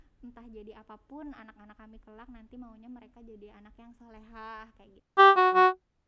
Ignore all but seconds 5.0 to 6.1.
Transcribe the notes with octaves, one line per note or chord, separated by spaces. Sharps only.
G4
F#4
F#4